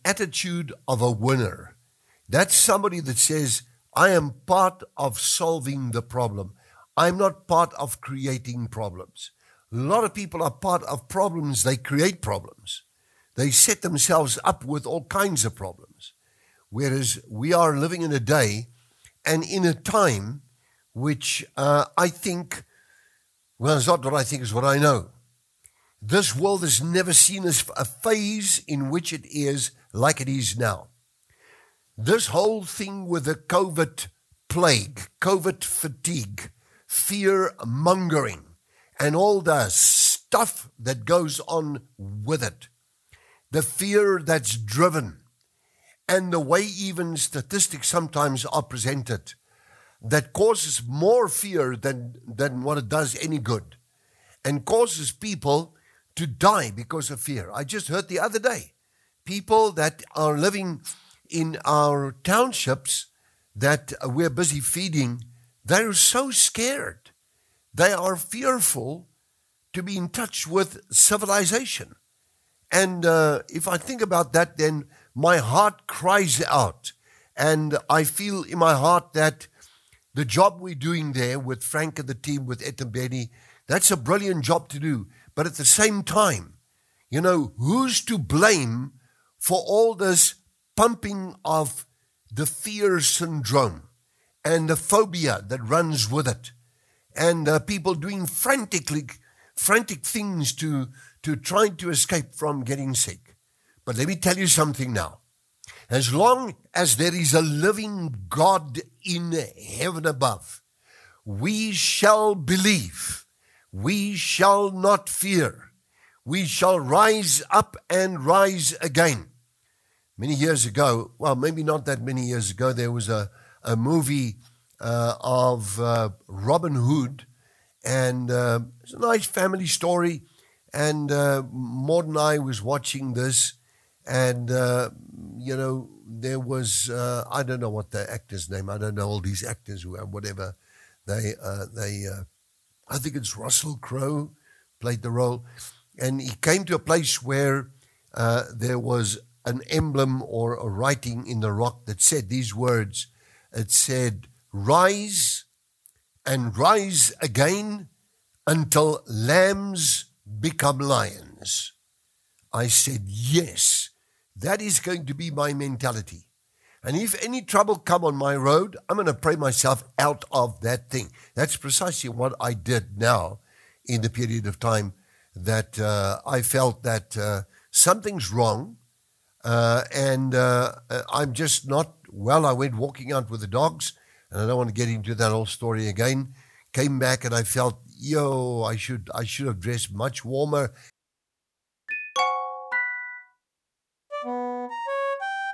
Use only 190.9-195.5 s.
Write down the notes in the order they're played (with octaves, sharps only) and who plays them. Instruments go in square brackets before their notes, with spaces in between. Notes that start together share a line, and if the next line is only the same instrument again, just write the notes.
[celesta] A6 D#7
[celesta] C5 G#5 [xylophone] F#5 C#6
[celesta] B5 F#6 B6
[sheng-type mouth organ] D5
B3
A#5
C#5
G5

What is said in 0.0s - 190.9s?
attitude of a winner. That's somebody that says, I am part of solving the problem. I'm not part of creating problems. A lot of people are part of problems. They create problems. They set themselves up with all kinds of problems. Whereas we are living in a day and in a time which uh, I think, well, it's not what I think, it's what I know. This world has never seen a phase in which it is like it is now. This whole thing with the COVID plague, COVID fatigue, fear mongering, and all the stuff that goes on with it, the fear that's driven and the way even statistics sometimes are presented that causes more fear than, than what it does any good and causes people to die because of fear. I just heard the other day people that are living in our townships that we're busy feeding, they're so scared. They are fearful to be in touch with civilization. And uh, if I think about that, then my heart cries out. And I feel in my heart that the job we're doing there with Frank and the team, with Ed and Benny, that's a brilliant job to do. But at the same time, you know, who's to blame for all this pumping of the fear syndrome and the phobia that runs with it? And uh, people doing frantically, frantic things to, to try to escape from getting sick. But let me tell you something now. As long as there is a living God in heaven above, we shall believe, we shall not fear, we shall rise up and rise again. Many years ago, well, maybe not that many years ago, there was a, a movie uh, of uh, Robin Hood, and uh, it's a nice family story. And uh, Maud and I was watching this, and uh, you know there was uh, I don't know what the actor's name. I don't know all these actors who whatever they uh, they. I think it's Russell Crowe played the role, and he came to a place where uh, there was an emblem or a writing in the rock that said these words. It said, "Rise and rise again until lambs become lions." I said, "Yes." That is going to be my mentality. And if any trouble come on my road, I'm going to pray myself out of that thing. That's precisely what I did now in the period of time that uh, I felt that uh, something's wrong uh, and uh, I'm just not well. I went walking out with the dogs, and I don't want to get into that whole story again. Came back and I felt, yo, I should I should have dressed much warmer.